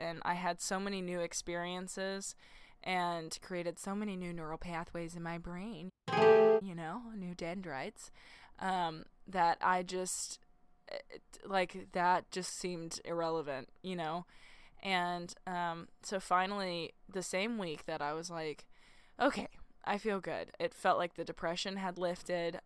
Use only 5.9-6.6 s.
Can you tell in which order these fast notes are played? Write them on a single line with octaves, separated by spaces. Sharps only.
C4 G#4 A3 G4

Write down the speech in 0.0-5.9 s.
and I had so many new experiences and created so many new neural pathways in my brain,